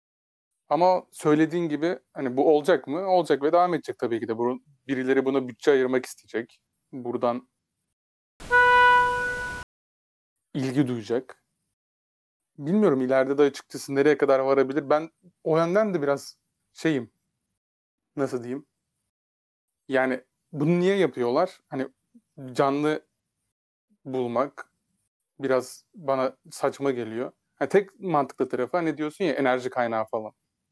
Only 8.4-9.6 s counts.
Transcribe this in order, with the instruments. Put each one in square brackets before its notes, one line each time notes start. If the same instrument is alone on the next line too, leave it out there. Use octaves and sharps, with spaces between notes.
[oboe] B4